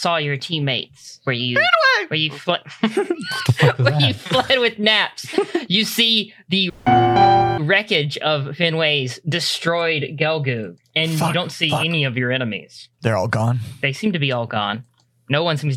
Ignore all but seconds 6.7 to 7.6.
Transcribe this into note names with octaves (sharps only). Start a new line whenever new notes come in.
A#2 F#5
G3 G5